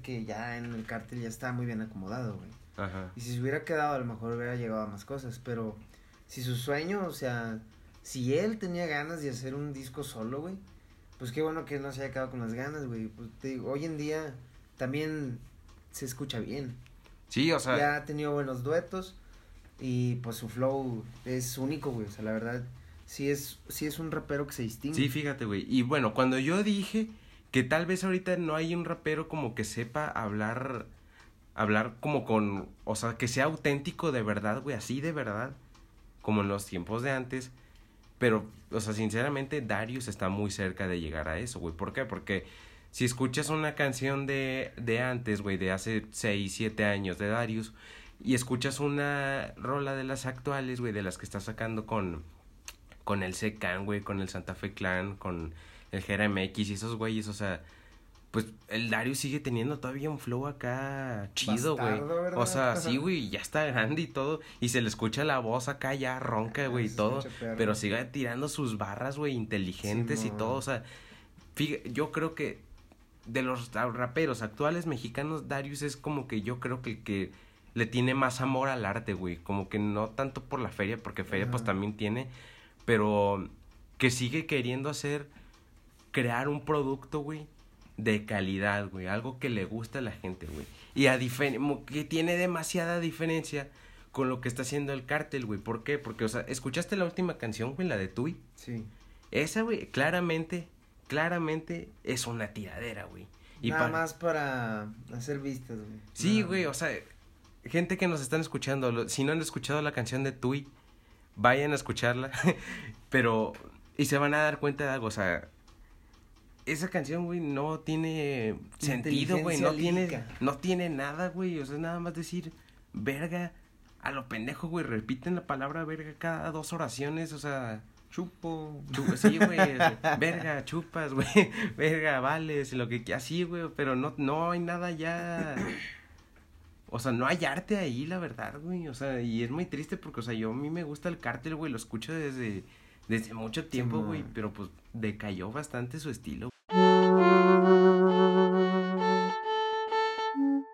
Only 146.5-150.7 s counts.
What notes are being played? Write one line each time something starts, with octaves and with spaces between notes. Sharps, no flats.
F#3 A4
F4
F#4
A4
F#4
A4
A4
A4
C#4